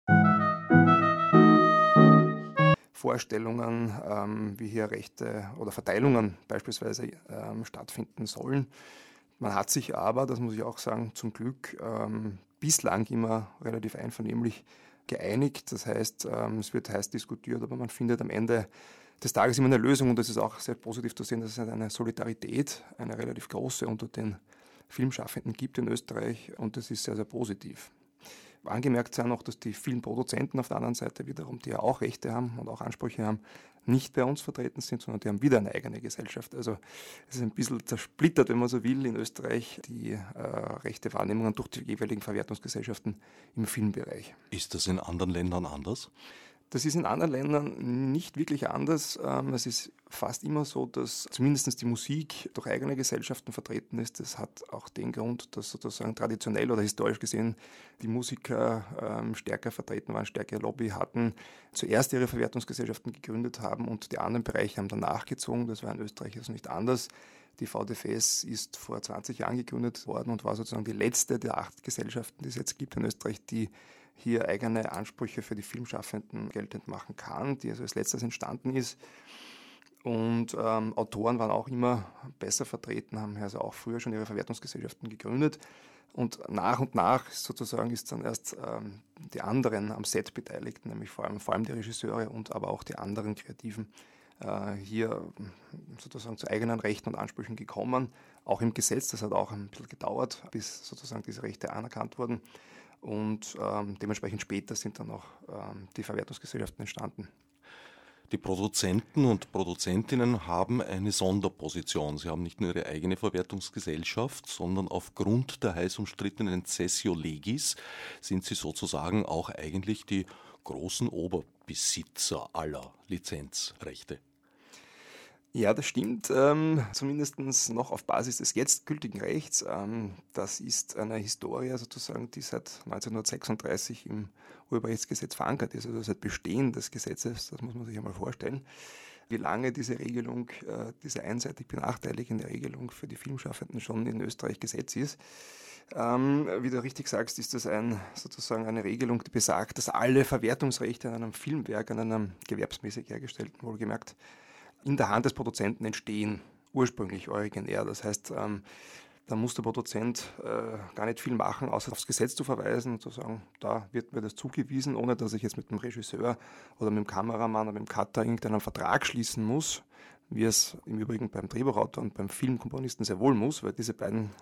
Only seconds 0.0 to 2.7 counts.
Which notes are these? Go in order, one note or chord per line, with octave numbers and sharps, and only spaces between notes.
G#2 E3 G#3 F#5
E5
D#5
G#2 E3 B3 E4 F#5
E5
D#5
E5
E3 A3 D#4 F#4 D#5
D#3 A3 C#4 F#4
D#3 C#5